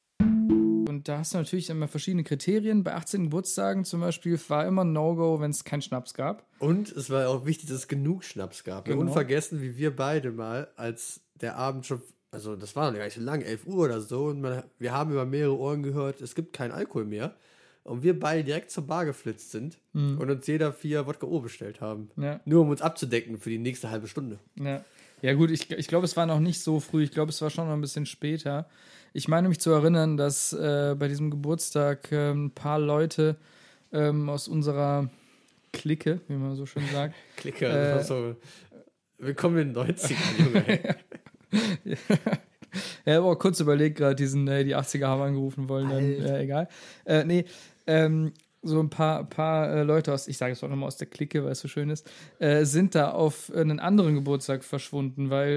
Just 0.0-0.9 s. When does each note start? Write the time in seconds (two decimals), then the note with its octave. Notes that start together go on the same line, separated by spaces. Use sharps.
0.20 A3
0.50 E4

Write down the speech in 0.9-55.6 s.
Und da hast du natürlich immer verschiedene Kriterien. Bei 18 Geburtstagen zum Beispiel war immer ein No-Go, wenn es keinen Schnaps gab. Und es war auch wichtig, dass es genug Schnaps gab. Genau. Unvergessen, wie wir beide mal, als der Abend schon, also das war noch gar nicht so lang, 11 Uhr oder so, und man, wir haben über mehrere Ohren gehört, es gibt keinen Alkohol mehr. Und wir beide direkt zur Bar geflitzt sind und uns jeder vier Wodka O bestellt haben. Mhm. Ja. Nur um uns abzudecken für die nächste halbe Stunde. Ja, ja gut, ich, ich glaube, es war noch nicht so früh. Ich glaube, es war schon noch ein bisschen später. Ich meine mich zu erinnern, dass äh, bei diesem Geburtstag ähm, ein paar Leute ähm, aus unserer Clique, wie man so schön sagt, Klicker, Äh, das war so. Willkommen in den 90ern, Junge. Ja, aber auch kurz überlegt gerade, diesen, äh, die 80er haben angerufen wollen, dann, äh, egal. Äh, nee, ähm, so ein paar, paar äh, Leute aus, ich sage es auch nochmal aus der Clique, weil es so schön ist, äh, sind da auf einen anderen Geburtstag verschwunden, weil